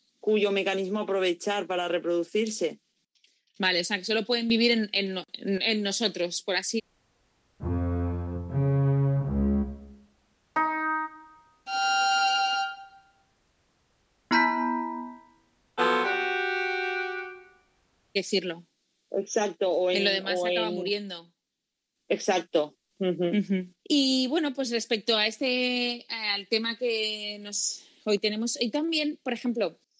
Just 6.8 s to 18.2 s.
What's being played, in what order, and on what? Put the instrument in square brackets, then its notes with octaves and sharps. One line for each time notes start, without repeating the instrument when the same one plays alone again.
[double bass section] F2
C#3
C#2
[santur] D#4
[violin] G5 F6
[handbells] B3 E4 A#5 B5 G6 B6
[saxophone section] F3 F#3 B3 A4
F#4 G4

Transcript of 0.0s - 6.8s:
cuyo mecanismo aprovechar para reproducirse. Vale, o sea, que solo pueden vivir en, en no- en- en nosotros, por así